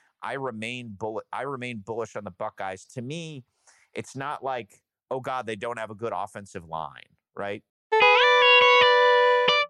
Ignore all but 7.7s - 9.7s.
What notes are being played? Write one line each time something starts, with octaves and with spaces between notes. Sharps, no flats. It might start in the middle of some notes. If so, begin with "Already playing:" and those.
A4
G#4 B4
D5
C#5
C#5
D5
D5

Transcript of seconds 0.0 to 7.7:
I remain bull- I remain bullish on the Buckeyes. To me, it's not like, oh God, they don't have a good offensive line, right?